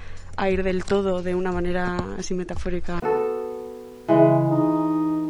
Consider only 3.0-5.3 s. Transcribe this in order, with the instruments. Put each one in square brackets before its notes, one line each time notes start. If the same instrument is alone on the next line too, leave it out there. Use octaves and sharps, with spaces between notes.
[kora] B3 F#4 A4
[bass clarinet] C#3 [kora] E3 G#3
[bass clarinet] D#4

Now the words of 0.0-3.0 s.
a ir del todo de una manera así metafórica.